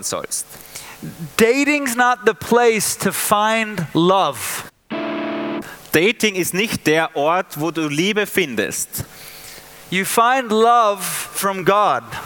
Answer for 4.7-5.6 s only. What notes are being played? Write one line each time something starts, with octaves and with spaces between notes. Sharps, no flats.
A3 D4 E4 F4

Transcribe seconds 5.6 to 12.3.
Dating ist nicht der Ort, wo du Liebe findest. You find love from God